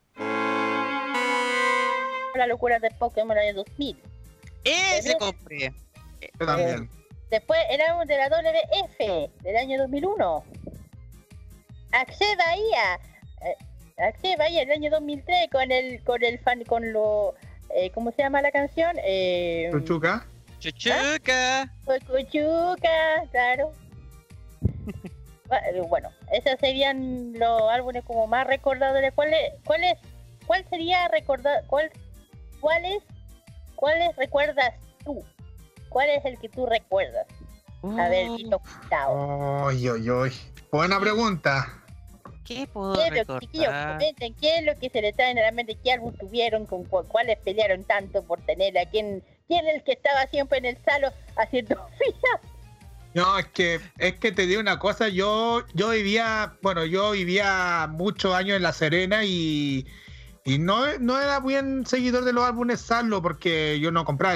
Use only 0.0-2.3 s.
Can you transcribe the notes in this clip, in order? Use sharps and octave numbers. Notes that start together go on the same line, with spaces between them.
A2 C#4 C5
B3
C5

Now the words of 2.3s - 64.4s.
la locura de Pokémon en el año 2000. Ese compré. Yo también. Después el álbum de la WF del año 2001. Axel Bahía. Eh, Axel Bahía del año 2003 con el con el fan con lo eh, ¿cómo se llama la canción? Eh, Chuchuca. Chuchuca. Cocuchuca, claro. Bu- eh, bueno, esos serían los álbumes como más recordables. ¿Cuál es, cuál es, cuál sería recordar, cuál, cuáles, cuáles recuerdas tú? ¿Cuál es el que tú recuerdas? Haber Uh, visto Gustavo. Oy, oy, oy. Buena pregunta. ¿Qué puedo ¿Qué es lo comenten? ¿Qué es lo que se les trae en la mente? ¿Qué álbum tuvieron? ¿Con cu- cuáles pelearon tanto por tenerla? ¿Quién, ¿Quién es el que estaba siempre en el salo haciendo fila? No, es que, es que te digo una cosa, yo, yo vivía, bueno, yo vivía muchos años en La Serena y, y no, no era buen seguidor de los álbumes Salo porque yo no compraba.